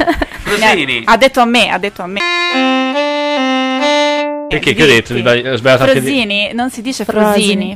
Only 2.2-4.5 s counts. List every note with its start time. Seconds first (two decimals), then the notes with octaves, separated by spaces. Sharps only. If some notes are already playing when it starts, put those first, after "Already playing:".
Already playing: F4
2.50 C4
2.94 D4
3.37 C4
3.80 D4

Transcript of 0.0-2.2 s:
Frosini? Ha detto a me, ha detto a me.